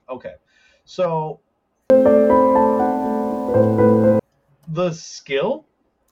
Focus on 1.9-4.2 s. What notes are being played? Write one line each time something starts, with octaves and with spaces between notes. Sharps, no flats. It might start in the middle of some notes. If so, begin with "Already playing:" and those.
Already playing: A3 C4 C5
A3 D5
C4 B5
A3 A5
C4 F#5
A3
C4
B4
A2 C5
A2 B4
A3 C5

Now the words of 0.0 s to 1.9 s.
Okay, so